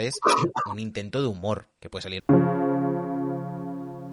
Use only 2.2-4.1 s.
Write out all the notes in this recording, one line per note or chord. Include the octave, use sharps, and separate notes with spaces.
C#3 F3